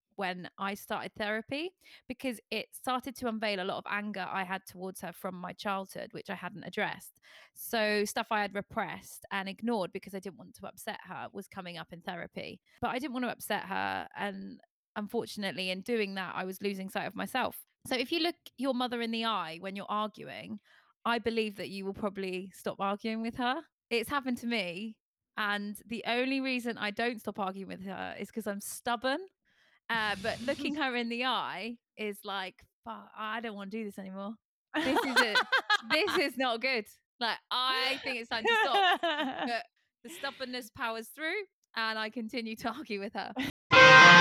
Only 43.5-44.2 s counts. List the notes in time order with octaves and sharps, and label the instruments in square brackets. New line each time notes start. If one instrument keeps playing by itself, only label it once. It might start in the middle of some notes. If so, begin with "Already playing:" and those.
[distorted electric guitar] D#3 [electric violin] C5
[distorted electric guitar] F3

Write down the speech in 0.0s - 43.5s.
when I started therapy because it started to unveil a lot of anger I had towards her from my childhood, which I hadn't addressed. So, stuff I had repressed and ignored because I didn't want to upset her was coming up in therapy. But I didn't want to upset her. And unfortunately, in doing that, I was losing sight of myself. So, if you look your mother in the eye when you're arguing, I believe that you will probably stop arguing with her. It's happened to me. And the only reason I don't stop arguing with her is because I'm stubborn. Uh, but looking her in the eye is like, "Fuck, I don't want to do this anymore. This is it. This is not good. Like, I think it's time to stop. But the stubbornness powers through, and I continue to argue with her.